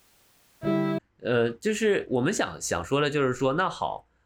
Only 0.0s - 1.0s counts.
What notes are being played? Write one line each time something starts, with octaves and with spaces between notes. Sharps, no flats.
D3 G3 E4 G4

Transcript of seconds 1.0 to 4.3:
呃，就是我们想想说的，就是说那好，